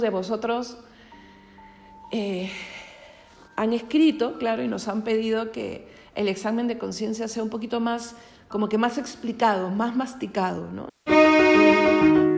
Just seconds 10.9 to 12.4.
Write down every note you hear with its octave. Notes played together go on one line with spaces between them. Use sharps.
D#4 F#4
F#4
F#4
G#3
G#3
F#4
D#3
F#4